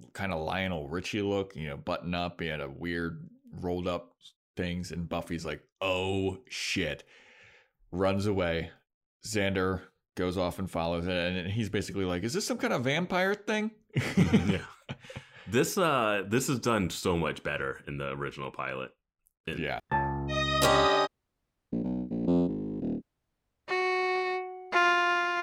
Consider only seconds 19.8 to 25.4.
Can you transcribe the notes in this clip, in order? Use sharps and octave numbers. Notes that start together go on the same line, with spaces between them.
C#2 A5
D#5 D#6
D3 C#4 G4
A#1
B1
A#1
F2
G#1
D#1
F#4
F4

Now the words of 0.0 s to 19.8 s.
kind of Lionel Richie look, you know, button up. He had a weird rolled up things. And Buffy's like, oh shit. Runs away. Xander goes off and follows it. And he's basically like, is this some kind of vampire thing? yeah. This uh this is done so much better in the original pilot. And, Yeah.